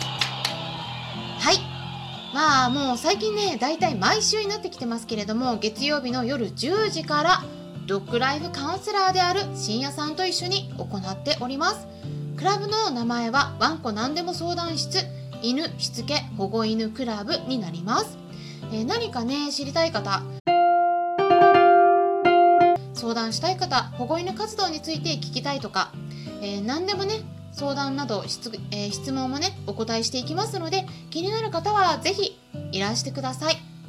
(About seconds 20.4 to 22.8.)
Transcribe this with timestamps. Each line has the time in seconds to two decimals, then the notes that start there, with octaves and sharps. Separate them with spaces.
20.47 F4 F5
21.18 G4 G5
21.30 F4 F5
21.41 G4 G5
21.54 F4 F5
22.25 F4 F5
22.60 F4